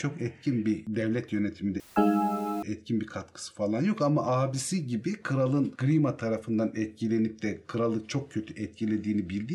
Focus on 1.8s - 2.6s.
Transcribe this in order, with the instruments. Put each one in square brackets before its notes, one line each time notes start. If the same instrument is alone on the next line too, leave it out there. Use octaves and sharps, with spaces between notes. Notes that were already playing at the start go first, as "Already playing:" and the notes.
[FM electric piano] G3 G#3 D#4 F5 G#5 E6